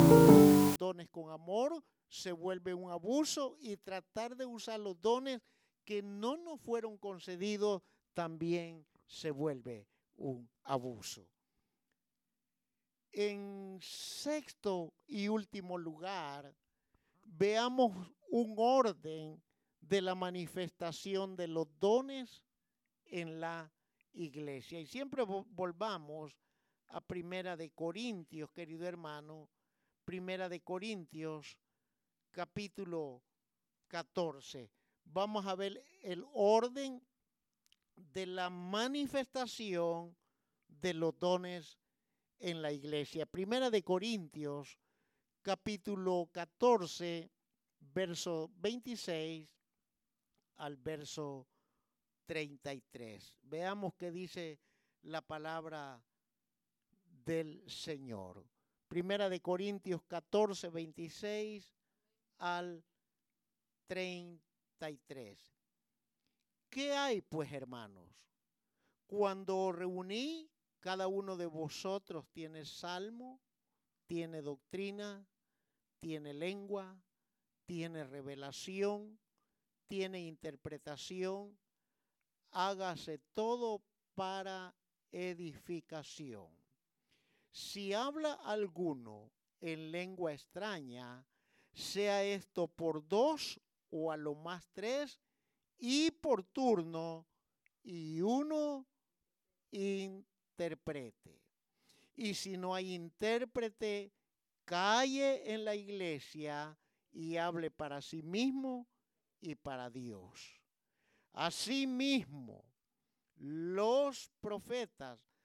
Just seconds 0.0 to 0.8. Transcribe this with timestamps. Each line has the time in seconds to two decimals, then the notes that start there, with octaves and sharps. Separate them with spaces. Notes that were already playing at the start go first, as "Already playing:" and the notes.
Already playing: E2 C#3 E3
0.10 A#4
0.27 G2 D3 A4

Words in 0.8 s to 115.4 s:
dones con amor, se vuelve un abuso y tratar de usar los dones que no nos fueron concedidos también se vuelve un abuso. En sexto y último lugar, veamos un orden de la manifestación de los dones en la iglesia. Y siempre volvamos a Primera de Corintios, querido hermano, Primera de Corintios, capítulo 14. Vamos a ver el orden de la manifestación de los dones en la iglesia. Primera de Corintios, capítulo 14, verso 26 al verso 33. Veamos qué dice la palabra del Señor. Primera de Corintios 14, 26 al 33. ¿Qué hay pues, hermanos? Cuando reuní, cada uno de vosotros tiene salmo, tiene doctrina, tiene lengua, tiene revelación, tiene interpretación, hágase todo para edificación. Si habla alguno en lengua extraña, sea esto por dos o a lo más tres, y por turno, y uno interprete. Y si no hay intérprete, calle en la iglesia y hable para sí mismo y para Dios. Asimismo, los profetas